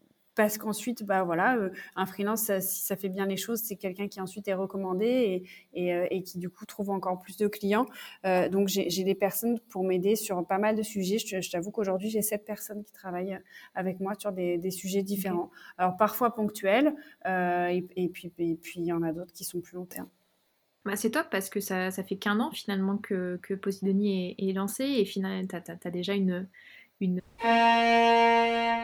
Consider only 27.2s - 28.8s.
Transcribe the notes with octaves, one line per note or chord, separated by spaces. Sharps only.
A#3 A#4